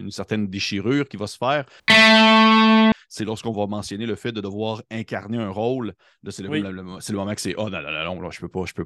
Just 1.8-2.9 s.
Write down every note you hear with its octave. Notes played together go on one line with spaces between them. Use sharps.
A3